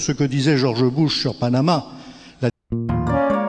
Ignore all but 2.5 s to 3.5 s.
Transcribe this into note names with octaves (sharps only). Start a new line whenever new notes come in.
A#2
D#2 A2 F3 F4
A#3 C#4 D5
G#3 A#3 C#5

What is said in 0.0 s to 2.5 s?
ce que disait George Bush sur Panama, la